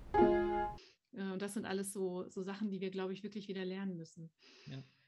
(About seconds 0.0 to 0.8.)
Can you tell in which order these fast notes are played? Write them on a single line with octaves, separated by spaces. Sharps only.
G#4 F4 G#3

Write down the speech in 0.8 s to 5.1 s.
Äh, und das sind alles so, so Sachen, die wir, glaube ich, wirklich wieder lernen müssen. Ja.